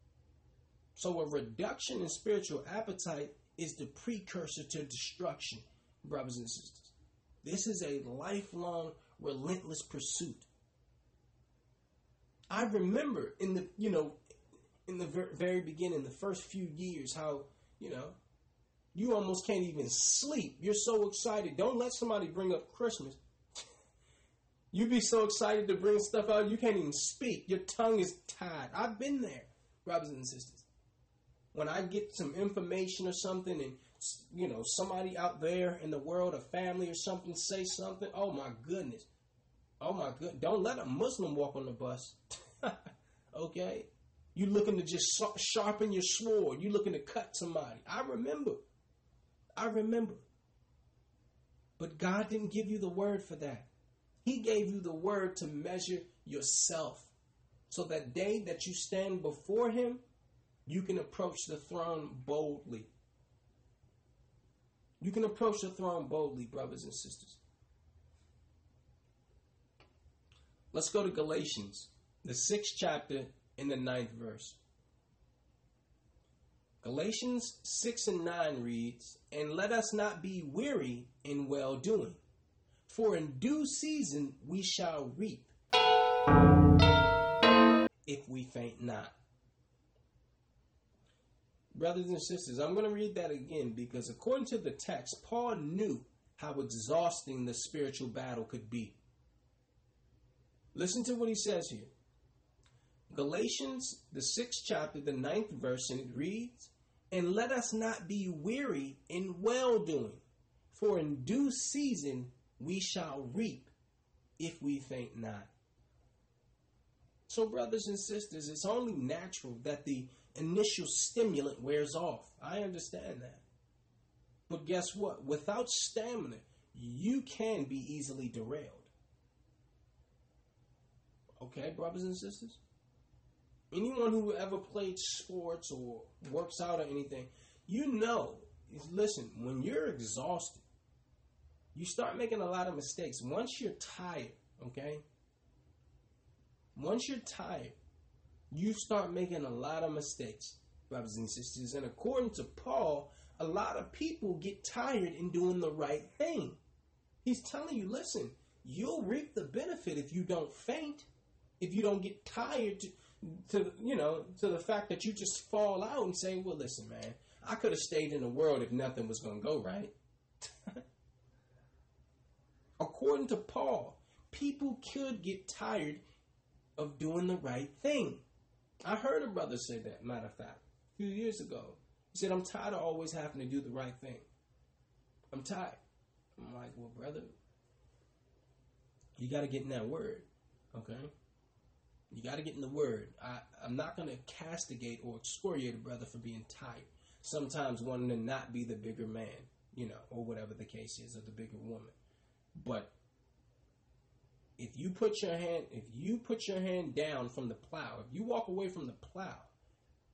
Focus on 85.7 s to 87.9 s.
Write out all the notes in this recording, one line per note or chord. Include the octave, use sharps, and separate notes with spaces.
A4 B4 F#5
G#1 F2 D3
A#4 E5
A#3 E4 A4 C5 D#5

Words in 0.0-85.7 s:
So, a reduction in spiritual appetite is the precursor to destruction, brothers and sisters. This is a lifelong, relentless pursuit. I remember in the, you know, in the very beginning, the first few years, how you know, you almost can't even sleep. You're so excited. Don't let somebody bring up Christmas. You'd be so excited to bring stuff out, you can't even speak. Your tongue is tied. I've been there, brothers and sisters. When I get some information or something, and you know, somebody out there in the world, a family or something, say something, oh my goodness. Oh my good. Don't let a Muslim walk on the bus. okay? You looking to just sharpen your sword. You looking to cut somebody. I remember. I remember. But God didn't give you the word for that. He gave you the word to measure yourself. So that day that you stand before Him, you can approach the throne boldly. You can approach the throne boldly, brothers and sisters. Let's go to Galatians, the sixth chapter, in the ninth verse. Galatians 6 and 9 reads, And let us not be weary in well doing, for in due season we shall reap